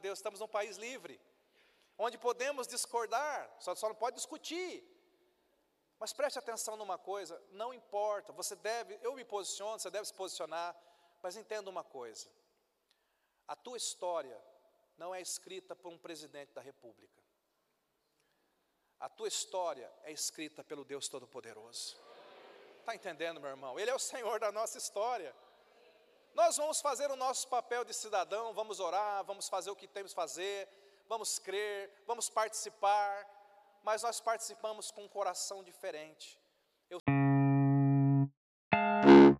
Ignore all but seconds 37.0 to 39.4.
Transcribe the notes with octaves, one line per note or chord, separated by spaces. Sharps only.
C#3
G#3 F5 A5
C#2